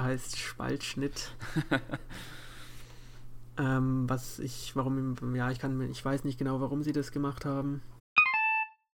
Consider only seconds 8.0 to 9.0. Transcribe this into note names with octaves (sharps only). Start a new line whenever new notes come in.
D#6
C6
A5